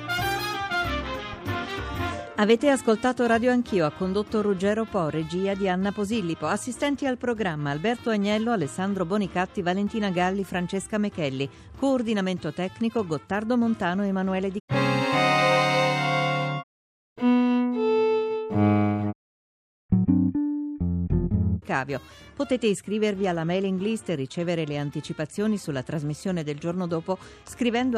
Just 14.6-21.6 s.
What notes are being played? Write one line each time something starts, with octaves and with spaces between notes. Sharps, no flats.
C3 G3 A#3 C4 C#4 G#4 C5 A#5
D3 F#3 D#5 F#5
F5 C#6
B3
A4
G#2
A2 F#3
G2 F#3 C4 D4
D4
F2
F1 E2 B2 F3
F2 G#2